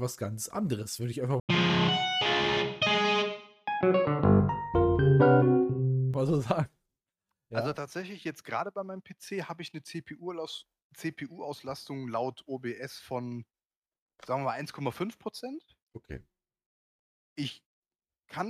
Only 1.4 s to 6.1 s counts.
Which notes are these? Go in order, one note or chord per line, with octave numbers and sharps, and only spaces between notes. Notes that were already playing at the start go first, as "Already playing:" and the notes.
F3 G#3
F#5
G#3 F4
G#4 D#5
G#5
F#3
C#5
D3
G1
A#5
G1 F2 F4 A#4
C#3 G4 G6
C3 D4 B4 C#5 F#5 F6
C4 F#4
C3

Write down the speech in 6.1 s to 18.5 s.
mal so sagen. Ja. also tatsächlich jetzt gerade bei meinem PC habe ich eine CPU-Aus- CPU-Auslastung laut OBS von, sagen wir mal, 1,5 Prozent. okay. Ich kann